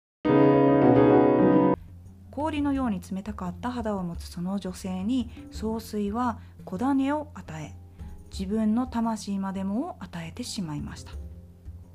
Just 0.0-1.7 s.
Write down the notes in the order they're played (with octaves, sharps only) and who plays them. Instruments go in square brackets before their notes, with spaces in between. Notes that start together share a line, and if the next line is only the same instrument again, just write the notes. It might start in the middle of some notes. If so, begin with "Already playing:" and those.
[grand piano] C#3 B3 D#4
C#4
D#4
B2 B3 C#4 F#4
D#4 G#4
C#4 F#4
C#3 F#3 B3 D#4 G#4
D#4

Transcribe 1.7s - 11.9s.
氷のように冷たかった肌を持つその女性に総帥は小種を与え自分の魂までもを与えてしまいました。